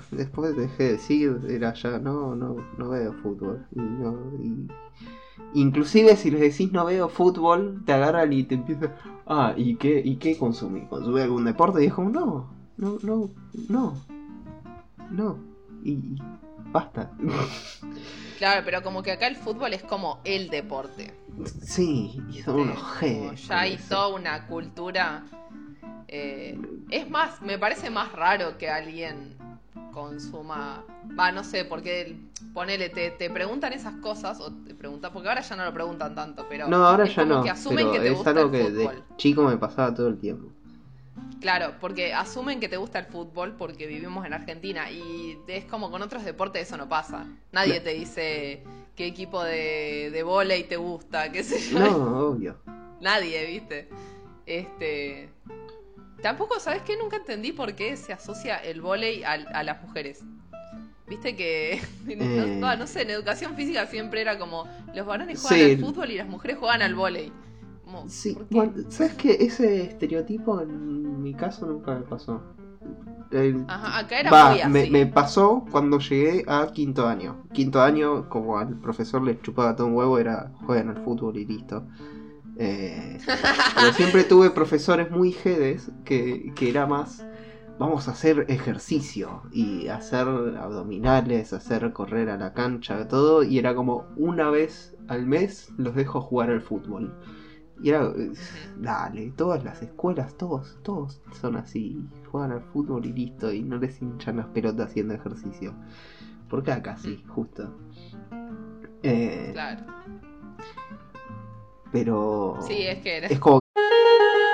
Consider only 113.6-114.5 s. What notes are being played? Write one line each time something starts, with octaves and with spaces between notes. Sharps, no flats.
G#4
A#4
A#4
G#4
G#4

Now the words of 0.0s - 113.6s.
después dejé de decir, era ya, no, no, no veo fútbol. Y no, y- inclusive si les decís no veo fútbol, te agarran y te empiezan, ah, ¿y qué, y qué consumí? ¿Consumí algún deporte? Y es como, no, no, no, no, no, y, basta. Claro, pero como que acá el fútbol es como el deporte. sí, y son unos genios. ya hay toda una cultura. Eh, es más, me parece más raro que alguien consuma. Va, no sé, porque ponele, te, te preguntan esas cosas, o te preguntan, porque ahora ya no lo preguntan tanto, pero. No, ahora es ya como no. que asumen pero que te es gusta algo el que de fútbol. chico me pasaba todo el tiempo. Claro, porque asumen que te gusta el fútbol porque vivimos en Argentina y es como con otros deportes eso no pasa. Nadie te dice qué equipo de, de volei te gusta, qué sé yo. No, obvio. Nadie, ¿viste? Este. Tampoco, ¿sabes qué? Nunca entendí por qué se asocia el volei al- a, las mujeres. Viste que. Eh. No, no sé, en educación física siempre era como. Los varones Sí. juegan al fútbol y las mujeres juegan al volei. Sí, ¿por qué? bueno, ¿sabes qué? Ese estereotipo en mi caso nunca me pasó. El- Ajá, acá era Va, muy así. me, me pasó cuando llegué a quinto año. Quinto año, como al profesor le chupaba todo un huevo, era juegan al fútbol y listo. Eh, pero siempre tuve profesores muy jedes que, que era más, vamos a hacer ejercicio y hacer abdominales, hacer correr a la cancha, todo. Y era como una vez al mes los dejo jugar al fútbol. Y era, eh, dale, todas las escuelas, todos, todos son así, juegan al fútbol y listo, y no les hinchan las pelotas haciendo ejercicio. Porque acá sí, justo. Eh, Claro. Pero Sí, es que era. es como